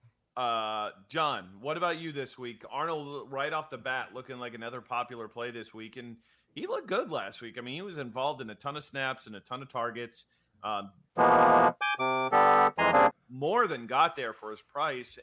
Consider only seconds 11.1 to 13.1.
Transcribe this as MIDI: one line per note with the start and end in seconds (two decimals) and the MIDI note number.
11.18 11.68 47
11.18 11.68 52
11.18 11.68 53
11.18 11.68 56
11.18 11.68 58
11.18 11.68 59
11.81 11.94 80
11.81 11.94 86
11.81 11.94 91
11.99 12.27 48
11.99 12.27 86
12.32 12.67 50
12.32 12.67 55
12.32 12.67 59
12.32 12.67 67
12.32 12.67 69
12.78 12.91 41
12.78 12.91 52
12.78 12.91 56
12.78 12.91 80
12.78 12.91 82
12.78 12.91 84
12.93 13.06 49
12.93 13.06 55
12.93 13.06 58
12.93 13.06 60
12.93 13.06 62
12.93 13.06 68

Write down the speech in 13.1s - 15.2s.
more than got there for his price,